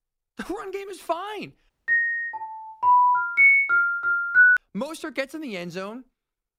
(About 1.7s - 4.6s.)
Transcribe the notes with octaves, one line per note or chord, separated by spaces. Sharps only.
A#6
A5
B5
F6
C#7
F6
F6
F#6